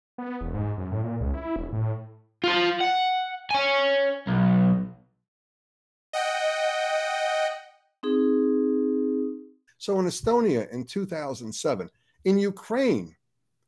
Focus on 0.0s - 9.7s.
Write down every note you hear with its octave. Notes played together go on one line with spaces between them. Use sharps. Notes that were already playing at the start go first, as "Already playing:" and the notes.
B3
E1
G#2
F#2
A2
A#2
C#2
E4
E1
A2
F4 C5
F#5
C#5 G#5
B1
D#5 F#5 G5
C4 D#4 G#4